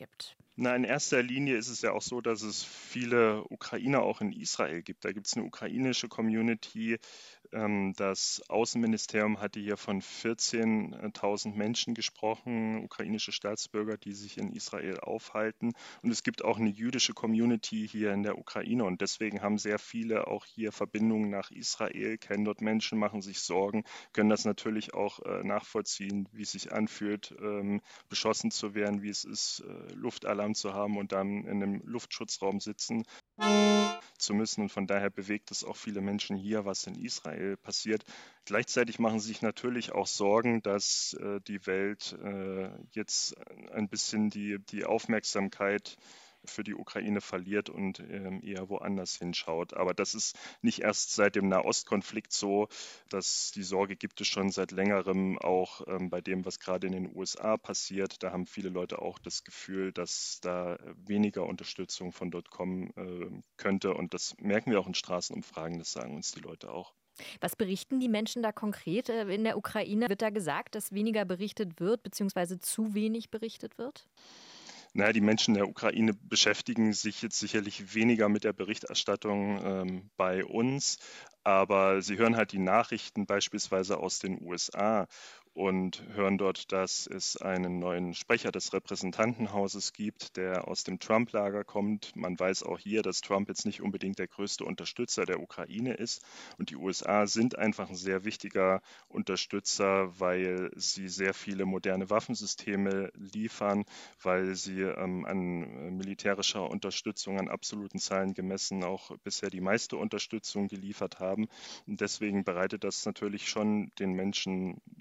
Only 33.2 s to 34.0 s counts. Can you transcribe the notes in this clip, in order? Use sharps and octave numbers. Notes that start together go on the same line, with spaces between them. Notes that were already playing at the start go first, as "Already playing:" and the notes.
G#3 F4 A4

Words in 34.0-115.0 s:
zu müssen. Und von daher bewegt es auch viele Menschen hier, was in Israel passiert. Gleichzeitig machen sie sich natürlich auch Sorgen, dass äh, die Welt äh, jetzt ein bisschen die, die Aufmerksamkeit für die Ukraine verliert und ähm, eher woanders hinschaut. Aber das ist nicht erst seit dem Nahostkonflikt so, dass die Sorge gibt es schon seit längerem auch ähm, bei dem, was gerade in den USA passiert. Da haben viele Leute auch das Gefühl, dass da weniger Unterstützung von dort kommen äh, könnte. Und das merken wir auch in Straßenumfragen, das sagen uns die Leute auch. Was berichten die Menschen da konkret äh, in der Ukraine? Wird da gesagt, dass weniger berichtet wird, beziehungsweise zu wenig berichtet wird? Naja, die Menschen der Ukraine beschäftigen sich jetzt sicherlich weniger mit der Berichterstattung ähm, bei uns, aber sie hören halt die Nachrichten beispielsweise aus den USA und hören dort, dass es einen neuen Sprecher des Repräsentantenhauses gibt, der aus dem Trump-Lager kommt. Man weiß auch hier, dass Trump jetzt nicht unbedingt der größte Unterstützer der Ukraine ist. Und die USA sind einfach ein sehr wichtiger Unterstützer, weil sie sehr viele moderne Waffensysteme liefern, weil sie ähm, an militärischer Unterstützung an absoluten Zahlen gemessen auch bisher die meiste Unterstützung geliefert haben haben. Und deswegen bereitet das natürlich schon den Menschen